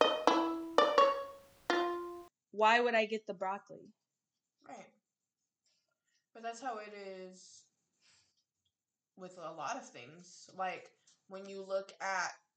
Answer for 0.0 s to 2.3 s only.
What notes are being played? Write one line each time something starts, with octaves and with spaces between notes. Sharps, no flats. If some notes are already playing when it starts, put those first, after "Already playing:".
D#5
E4
D5
C#5
F4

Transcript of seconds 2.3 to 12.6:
why would I get the broccoli? Right. But that's how it is with a lot of things. Like when you look at